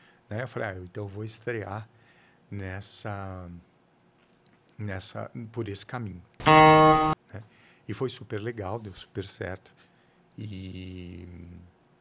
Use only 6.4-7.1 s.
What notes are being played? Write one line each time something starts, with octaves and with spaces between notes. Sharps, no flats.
D#3